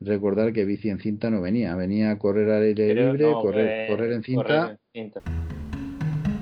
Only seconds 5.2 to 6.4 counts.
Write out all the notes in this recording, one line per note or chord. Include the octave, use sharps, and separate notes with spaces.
E2
D2
C#4
D#3
D3
G#3